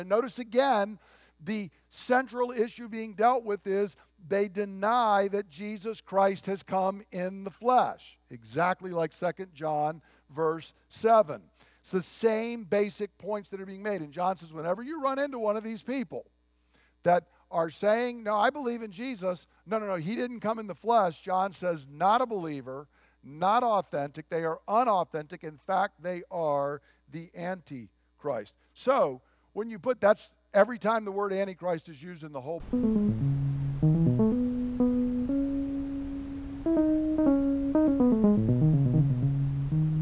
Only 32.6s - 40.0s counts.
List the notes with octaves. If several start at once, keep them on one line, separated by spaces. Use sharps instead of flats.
B3
A3
G#3
A2
C#3
D#3
E3
B2
A3
B3
B3
C#4
E4
D#4
D#4
C#4
D#4
C#4
B3
A3
G#3
A2
B2
D#3
C#3
B2
D#3
C#3
B2
C#3
D#3